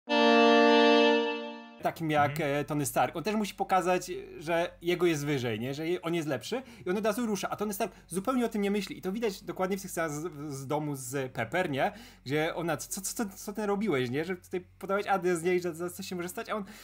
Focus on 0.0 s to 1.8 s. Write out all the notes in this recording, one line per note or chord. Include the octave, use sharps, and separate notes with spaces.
A#3 D4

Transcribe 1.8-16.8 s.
Takim jak e, Tony Stark. On też musi pokazać, że jego jest wyżej, nie? Że on jest lepszy i on od razu rusza, a Tony Stark zupełnie o tym nie myśli i to widać dokładnie w tych scenach z, z domu z Pepper, nie? Gdzie ona, co, co, co, co ty robiłeś, nie? Że tutaj podałeś adres z niej, że co się może stać, a on,